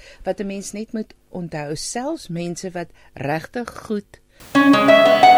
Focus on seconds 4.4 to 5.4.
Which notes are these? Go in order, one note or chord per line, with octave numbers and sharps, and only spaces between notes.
C#4
G#3
E5
B3
F#5